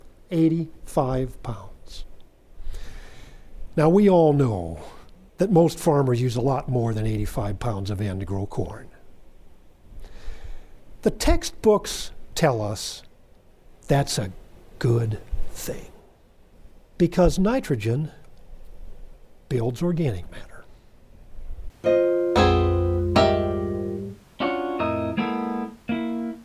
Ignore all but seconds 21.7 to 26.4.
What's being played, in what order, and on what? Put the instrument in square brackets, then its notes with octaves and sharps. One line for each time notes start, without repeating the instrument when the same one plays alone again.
[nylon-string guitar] F3 D#5
[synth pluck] A#1 F2 G#3 [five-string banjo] B3 C4 G#4
[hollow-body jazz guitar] G#2 G3 [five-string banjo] D#3 G4 E5
[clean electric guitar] C#4 D4 F4 F#4 C#5
F2 A2 E4 A#4 D#5
G#3 A#3 B3 E4 A4
A#3 E4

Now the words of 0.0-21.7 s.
85 pounds. Now, we all know that most farmers use a lot more than 85 pounds of N to grow corn. The textbooks tell us that's a good thing because nitrogen builds organic matter.